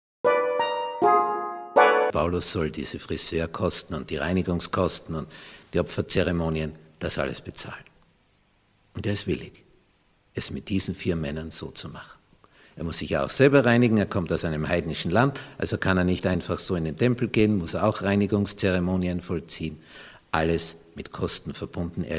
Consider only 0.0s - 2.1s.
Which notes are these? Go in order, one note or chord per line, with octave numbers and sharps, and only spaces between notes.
B4 D5
A#5
F4 G#4
A4 B4 C#5 D5 F#5 G#5